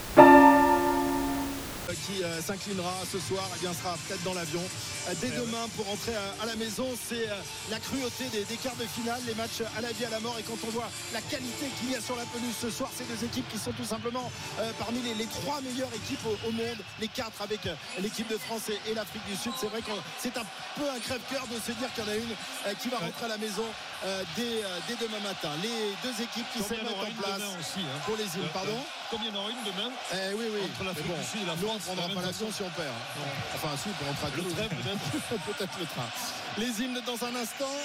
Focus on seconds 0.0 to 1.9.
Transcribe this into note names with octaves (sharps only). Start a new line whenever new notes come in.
C#4 F4 D5 A5 A#5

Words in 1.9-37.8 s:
qui euh, s'inclinera ce soir eh bien, sera peut-être dans l'avion euh, dès demain pour rentrer à, à la maison. C'est euh, la cruauté des, des quarts de finale, les matchs à la vie, à la mort. Et quand on voit la qualité qu'il y a sur la pelouse ce soir, ces deux équipes qui sont tout simplement euh, parmi les, les trois meilleures équipes au, au monde, les quatre avec euh, l'équipe de France et, et l'Afrique du Sud. C'est vrai que c'est un peu un crève-cœur de se dire qu'il y en a une euh, qui va rentrer à la maison dès, dès demain matin. Les deux équipes qui se mettent en place aussi hein. pour les îles. Pardon Combien il y en aura une demain eh oui, oui. Entre l'Afrique bon, du Sud et la nous, on France, prendra pas l'avion si on perd. hein. Enfin, si, on à Le train, peut-être. Peut-être le train. Les hymnes dans un instant.